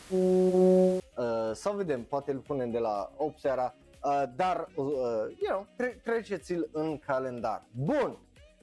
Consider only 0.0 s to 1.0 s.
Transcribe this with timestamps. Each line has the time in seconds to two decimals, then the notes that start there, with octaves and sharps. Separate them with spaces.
0.12 F#3
0.52 F#3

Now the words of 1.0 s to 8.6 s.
Uh, să vedem, poate îl punem de la 8 seara, uh, dar uh, you know, tre- treceți-l în calendar. Bun,